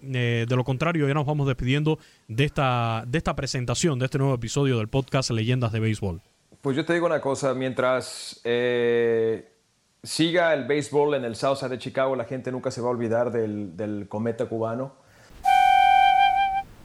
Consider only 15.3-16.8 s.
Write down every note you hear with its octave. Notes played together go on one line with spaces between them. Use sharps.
F#5 G5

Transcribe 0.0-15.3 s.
Eh, de lo contrario, ya nos vamos despidiendo de esta, de esta presentación, de este nuevo episodio del podcast Leyendas de Béisbol. Pues yo te digo una cosa, mientras eh, siga el béisbol en el Southside de Chicago, la gente nunca se va a olvidar del, del cometa cubano.